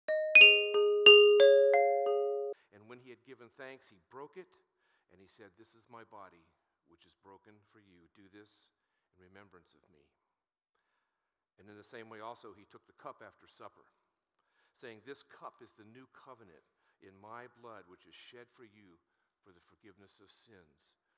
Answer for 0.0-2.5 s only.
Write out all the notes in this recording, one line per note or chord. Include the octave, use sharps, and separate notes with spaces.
D#5
D#7
G#4 F7
G#4
G#4 F7
C#5
F5
G#4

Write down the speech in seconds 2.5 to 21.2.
and when he had given thanks, he broke it, and he said, This is my body, which is broken for you. Do this in remembrance of me. And in the same way, also, he took the cup after supper, saying, This cup is the new covenant in my blood, which is shed for you for the forgiveness of sins.